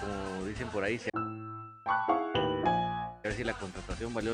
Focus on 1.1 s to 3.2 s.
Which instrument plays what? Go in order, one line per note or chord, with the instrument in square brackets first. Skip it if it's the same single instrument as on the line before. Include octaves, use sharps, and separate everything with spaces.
[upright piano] A2 E6
G5 A5 B5 C#6 D6 F#6
E4 G#4 F5 F#5 C#6
D#2 A2 B4 F#7
A#1 G#5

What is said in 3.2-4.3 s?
a ver si la contratación valió